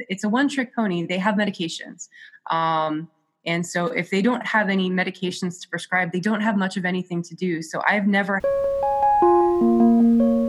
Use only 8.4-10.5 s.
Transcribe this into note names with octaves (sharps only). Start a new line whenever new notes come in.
C#5
C#5
G#5
G#5
F4
F4
A#3
A#3
A#3
C#5